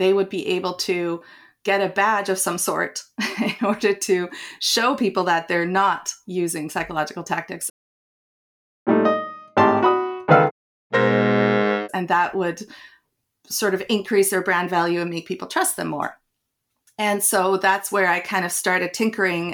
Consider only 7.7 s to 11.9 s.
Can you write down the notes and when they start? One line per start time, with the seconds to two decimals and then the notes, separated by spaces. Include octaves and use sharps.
8.87 A#2 G3 A3 D#4
9.05 D#5
9.57 G#1 A2 G4 A5 C6
9.83 F#4 B5 D#6
10.28 C#2 D#3 A4 B4 F5 E6
10.93 G#2 B2 G#3 A#4 C5 A#6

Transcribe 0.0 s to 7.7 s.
They would be able to get a badge of some sort in order to show people that they're not using psychological tactics.